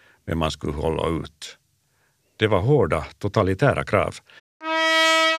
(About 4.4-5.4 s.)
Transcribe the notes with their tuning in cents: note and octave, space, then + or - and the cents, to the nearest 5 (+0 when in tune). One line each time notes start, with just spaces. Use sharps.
E4 -40